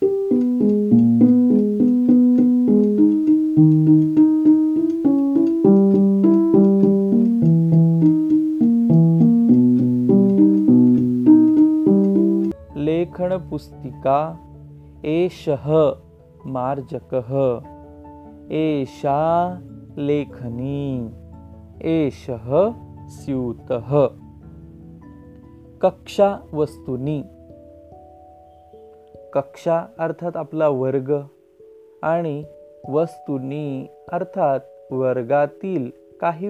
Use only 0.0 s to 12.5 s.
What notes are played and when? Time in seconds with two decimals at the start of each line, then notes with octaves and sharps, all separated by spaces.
0.02 G4
0.31 B3
0.60 G#3
0.91 A#2
1.21 B3
1.50 G#3
1.80 B3
2.09 B3
2.38 B3
2.68 G#3
2.98 D#4
3.27 D#4
3.57 D#3
3.87 D#4
4.17 D#4
4.45 D#4
4.76 E4
5.05 C#4
5.35 E4
5.64 G3
5.94 G3
6.23 E4
6.54 G3
6.83 G3
7.12 A#3
7.42 E3
7.72 E3
8.02 D#4
8.30 D#4
8.61 A#3
8.90 E3
9.20 A#3
9.49 B2
9.79 B2
10.09 G3
10.38 D#4
10.68 B2
10.98 B2
11.26 D#4
11.57 D#4
11.86 G3
12.15 E4